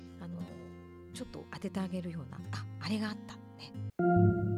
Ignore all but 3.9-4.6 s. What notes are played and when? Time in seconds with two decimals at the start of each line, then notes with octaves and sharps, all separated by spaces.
3.99 F3 F5
4.16 G#2